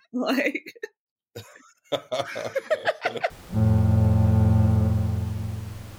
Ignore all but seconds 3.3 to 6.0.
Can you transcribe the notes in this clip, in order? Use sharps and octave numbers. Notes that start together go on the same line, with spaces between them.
F2 A2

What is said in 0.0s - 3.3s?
Like